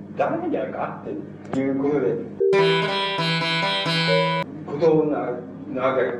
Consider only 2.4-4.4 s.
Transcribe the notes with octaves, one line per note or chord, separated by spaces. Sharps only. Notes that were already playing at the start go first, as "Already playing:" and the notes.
Already playing: G4 A#4
G3
E3
G#3
G3
E3
E3
G3
E3
A#4 C#5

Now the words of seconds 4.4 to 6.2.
ことななわけ